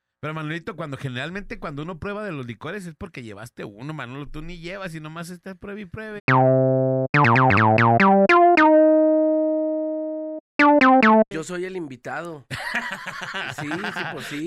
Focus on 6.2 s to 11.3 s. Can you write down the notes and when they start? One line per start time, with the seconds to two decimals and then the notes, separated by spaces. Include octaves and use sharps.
6.28 C3
7.14 D3
7.24 A#2
7.35 C3
7.50 G2
7.57 A2
7.78 A#2
8.00 G3
8.29 F4
8.57 D#4
10.59 D4
10.81 C4
11.03 A3